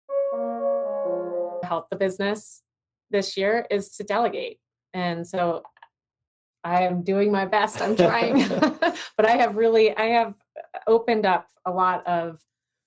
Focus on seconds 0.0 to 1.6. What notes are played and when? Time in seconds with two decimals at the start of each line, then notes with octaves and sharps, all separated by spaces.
0.09 C#5
0.32 A#3
0.57 C#5
0.81 G#3
1.05 F3
1.29 F3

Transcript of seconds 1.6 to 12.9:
help the business this year is to delegate. And so I am doing my best. I'm trying, but I have really, I have opened up a lot of